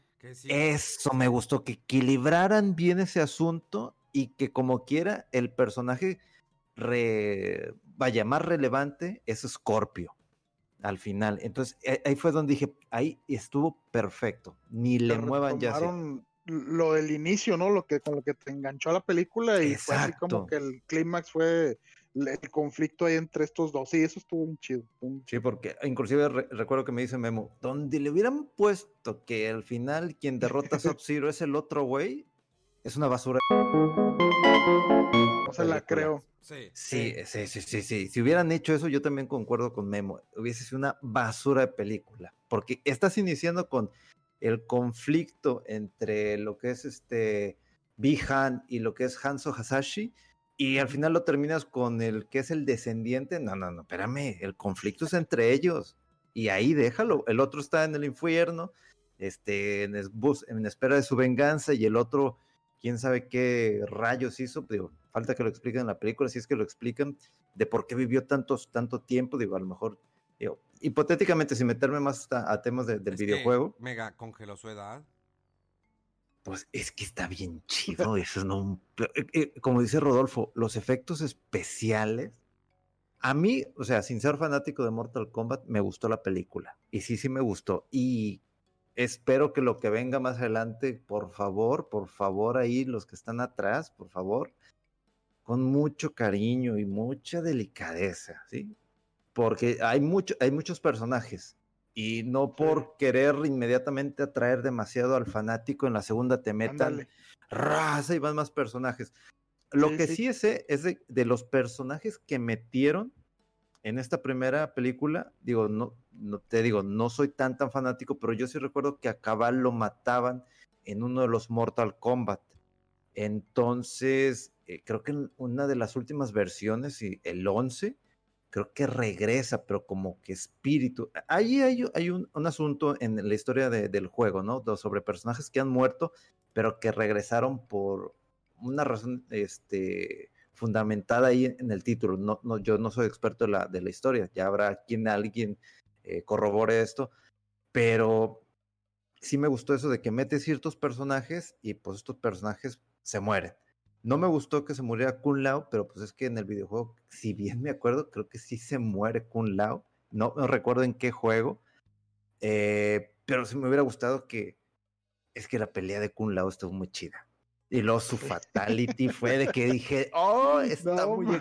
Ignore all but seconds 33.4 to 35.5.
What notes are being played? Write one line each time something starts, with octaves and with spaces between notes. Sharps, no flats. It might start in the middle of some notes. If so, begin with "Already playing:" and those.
Already playing: C#6
G#3 B3
D#3
G#3 B3
F3 C6
C6
A3 C#4 F4 B5
C6
F3
A3 C#4 F4
A#2 C#6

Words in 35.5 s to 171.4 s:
No de se la película. creo. Sí. Sí, sí, sí, sí, sí. Si hubieran hecho eso, yo también concuerdo con Memo. Hubiese sido una basura de película. Porque estás iniciando con el conflicto entre lo que es este Bihan y lo que es Hanzo Hasashi. Y al final lo terminas con el que es el descendiente. No, no, no, espérame. El conflicto es entre ellos. Y ahí déjalo. El otro está en el infierno, este, en, es- bus- en espera de su venganza. Y el otro quién sabe qué rayos hizo, digo, falta que lo expliquen en la película, si es que lo explican, de por qué vivió tantos, tanto tiempo, digo, a lo mejor, digo, hipotéticamente, sin meterme más a, a temas de- del Es que videojuego, Mega congeló su edad. pues es que está bien chido, eso no, eh, eh, como dice Rodolfo, los efectos especiales, a mí, o sea, sin ser fanático de Mortal Kombat, me gustó la película, y sí, sí me gustó, y espero que lo que venga más adelante, por favor, por favor, ahí los que están atrás, por favor, con mucho cariño y mucha delicadeza, ¿sí? Porque hay, mucho, hay muchos personajes y no por querer inmediatamente atraer demasiado al fanático en la segunda te metan raza y van más personajes. Lo Sí, que sí. sí, es de, de los personajes que metieron en esta primera película, digo, no, te digo, no soy tan tan fanático, pero yo sí recuerdo que a Cabal lo mataban en uno de los Mortal Kombat. Entonces, eh, creo que en una de las últimas versiones, y el 11, creo que regresa, pero como que espíritu. Ahí hay, un, un asunto en la historia de- del juego, ¿no? Sobre personajes que han muerto, pero que regresaron por una razón este, fundamentada ahí en el título. No, no, yo no soy experto de la, de la historia, ya habrá quien alguien eh, corrobore esto, pero sí me gustó eso de que mete ciertos personajes y pues estos personajes se mueren. No me gustó que se muriera Kun Lao, pero pues es que en el videojuego, si bien me acuerdo, creo que sí se muere Kun Lao. No, no recuerdo en qué juego, eh, pero sí me hubiera gustado que es que la pelea de Kun Lao estuvo muy chida. Y luego su fatality fue de que dije, oh, está No, muy man.